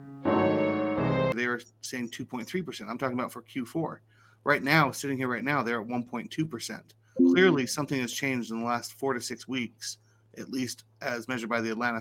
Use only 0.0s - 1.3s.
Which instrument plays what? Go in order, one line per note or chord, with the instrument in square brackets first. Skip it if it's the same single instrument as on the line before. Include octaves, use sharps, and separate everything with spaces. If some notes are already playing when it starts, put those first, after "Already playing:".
Already playing: [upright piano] C#3
[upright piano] G#2 D#3 F#3 A3 D4 [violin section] C#5
[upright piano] C2 C3 E3 G#3 [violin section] C5